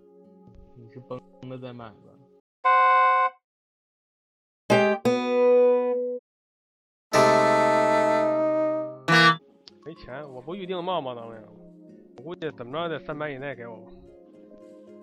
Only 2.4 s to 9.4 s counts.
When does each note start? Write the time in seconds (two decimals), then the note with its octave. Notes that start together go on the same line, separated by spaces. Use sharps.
2.65 C5 F#5
4.70 G#3 G4 G5
5.05 B3 F#4 B4
7.14 C3 G#3 A3 D#4 A4
9.08 E3 A#3